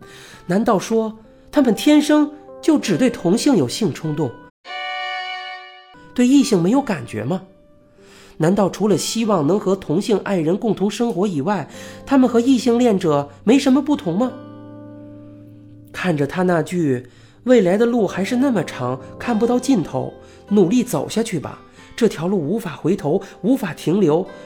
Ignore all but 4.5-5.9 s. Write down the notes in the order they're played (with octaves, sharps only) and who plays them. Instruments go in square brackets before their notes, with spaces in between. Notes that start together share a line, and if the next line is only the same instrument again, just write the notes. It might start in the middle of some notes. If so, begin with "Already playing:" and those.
[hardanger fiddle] F#4 D5